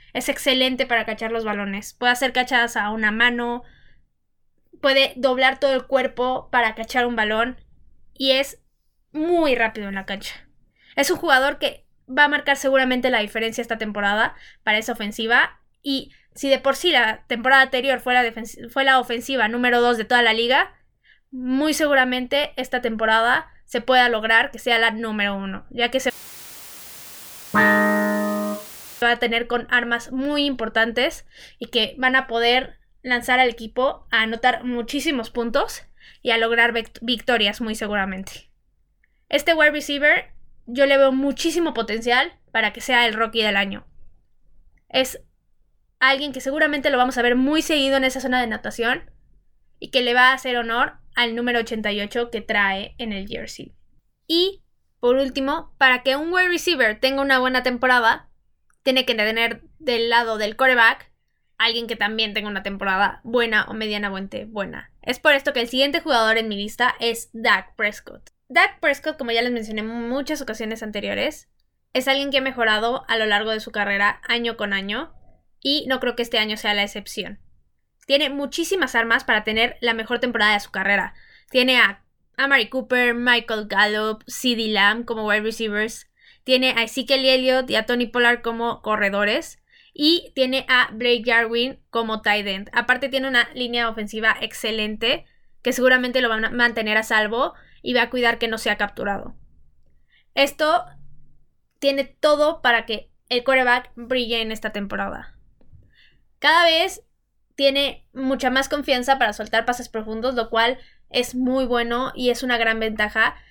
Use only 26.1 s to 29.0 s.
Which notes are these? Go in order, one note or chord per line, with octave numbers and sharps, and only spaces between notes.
G#3 D#4 G4 A4